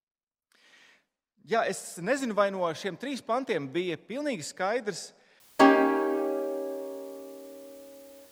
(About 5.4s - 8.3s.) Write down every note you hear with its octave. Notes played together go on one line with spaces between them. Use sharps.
A#3 C#4 D#4 G4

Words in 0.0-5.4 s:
Jā, es nezinu, vai no šiem trīs pantiem bija pilnīgi skaidrs